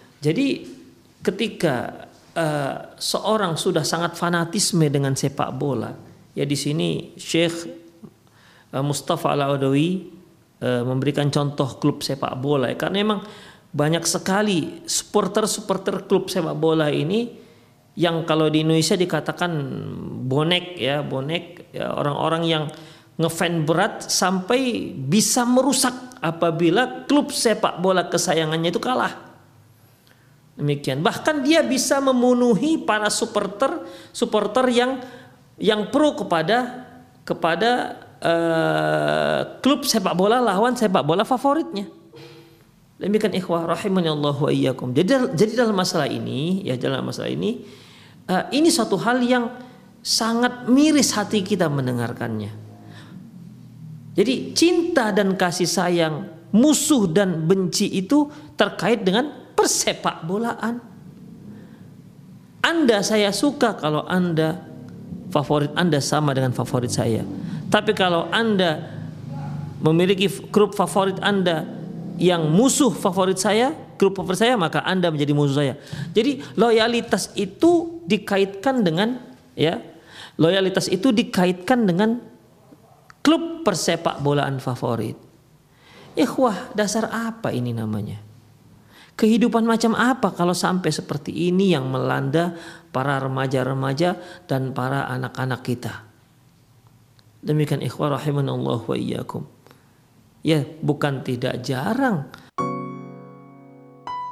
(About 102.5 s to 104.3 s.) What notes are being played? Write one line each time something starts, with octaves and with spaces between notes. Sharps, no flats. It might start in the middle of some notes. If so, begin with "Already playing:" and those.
C#3 F#3 B3 C#6
B5